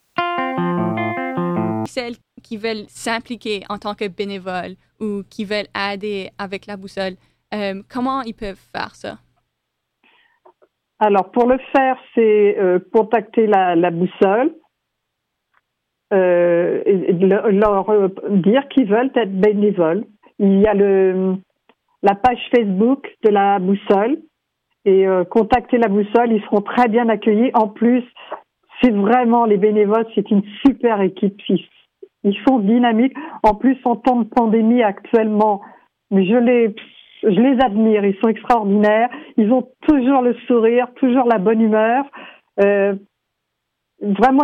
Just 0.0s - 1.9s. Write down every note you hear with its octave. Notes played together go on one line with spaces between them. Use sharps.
F4
C4
F3
A2
F4
C4
F3
A2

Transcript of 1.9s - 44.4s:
celles qui veulent s'impliquer en tant que bénévole ou qui veulent aider avec la boussole, comment ils peuvent faire ça? Alors, pour le faire, c'est euh, contacter la, boussole, euh, et, et le- leur euh, dire qu'ils veulent être bénévoles. Il y a le, la page Facebook de la boussole et contacter la boussole, ils seront très bien accueillis. En plus, c'est vraiment les bénévoles, c'est une super équipe. Ils, ils sont dynamiques. En plus, en temps de pandémie actuellement, je les, je les admire. Ils sont extraordinaires. Ils ont toujours le sourire, toujours la bonne humeur. Euh, vraiment,